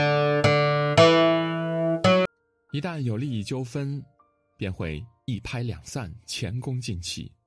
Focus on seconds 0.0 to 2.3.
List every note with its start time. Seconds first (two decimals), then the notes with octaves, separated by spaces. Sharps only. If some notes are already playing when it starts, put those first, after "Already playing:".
Already playing: D3
0.44 D3
0.97 E3
2.04 F#3